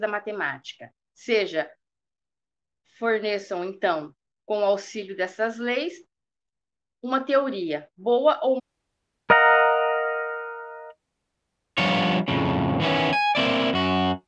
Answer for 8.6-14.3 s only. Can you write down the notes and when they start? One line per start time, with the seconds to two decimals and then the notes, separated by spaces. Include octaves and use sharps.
9.30 A#4 D#5 F5 F#5 A#5
11.78 F3 G3 B3 D4 F4 C#5
12.28 F2 A2 C#3
12.80 D#3 E3 B3 C#4
13.13 G#5
13.35 A#3 C4 E4 D5
13.73 F#2 F#4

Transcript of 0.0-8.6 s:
da matemática, seja forneçam então, com auxílio dessas leis, uma teoria, boa ou